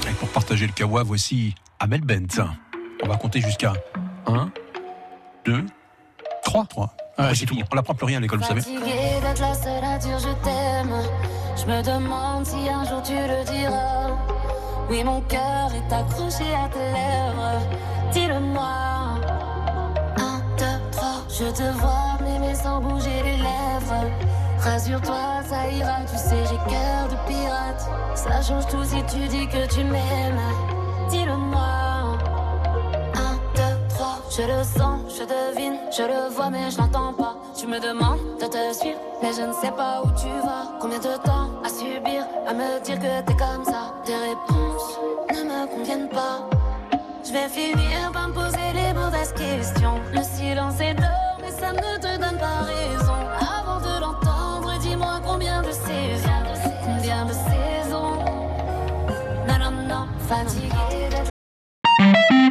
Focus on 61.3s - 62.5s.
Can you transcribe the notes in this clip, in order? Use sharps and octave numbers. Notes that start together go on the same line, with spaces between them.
A#5
G3
E5
C4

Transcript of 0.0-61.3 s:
Et pour partager le kawa, voici Amel Bent. On va compter jusqu'à 1, 2, 3. 3. c'est tout. On n'apprend plus rien à l'école, vous savez. D'être la seule à dire je t'aime. Je me demande si un jour tu le diras. Oui, mon cœur est accroché à tes lèvres. Dis-le-moi. Un, deux, trois. Je te vois m'aimer sans bouger les lèvres. Rassure-toi, ça ira. Tu sais, j'ai cœur de pirate. Ça change tout si tu dis que tu m'aimes. Dis-le-moi. Un, deux, trois. Je le sens, je devine, je le vois, mais je n'entends pas. Tu me demandes de te suivre, mais je ne sais pas où tu vas. Combien de temps à subir, à me dire que t'es comme ça? Tes réponses ne me conviennent pas. Je vais finir par me poser les mauvaises questions. Le silence est d'or, mais ça ne te donne pas raison. Avant fatiguée d'être